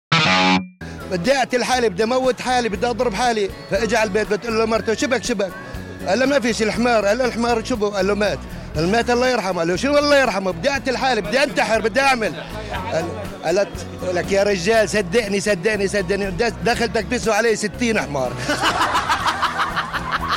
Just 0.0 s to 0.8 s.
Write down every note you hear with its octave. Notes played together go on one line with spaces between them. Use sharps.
E3
D#3
F#2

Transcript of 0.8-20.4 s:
بدي أقتل حالي بدي أموت حالي بدي أضرب حالي. فإجا على البيت بتقول له مرته شبك شبك. قال له ما فيش الحمار. قال له الحمار شبه؟ قال له مات. قال مات الله يرحمه. قال له شو الله يرحمه؟ بدي أقتل حالي بدي أنتحر بدي أعمل. قال قالت لك يا رجال صدقني صدقني صدقني. دخلتك تسوى علي ستين حمار.